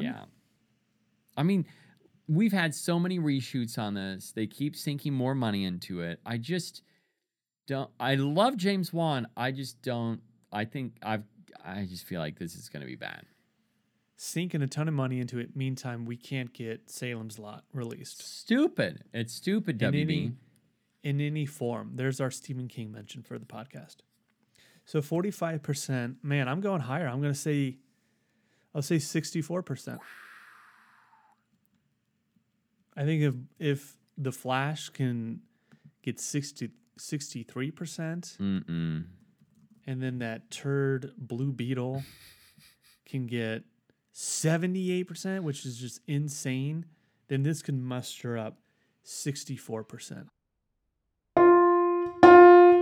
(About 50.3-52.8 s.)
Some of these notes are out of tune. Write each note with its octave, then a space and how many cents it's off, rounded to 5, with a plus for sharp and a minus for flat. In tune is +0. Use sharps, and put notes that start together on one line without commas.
F4 +0
F4 +15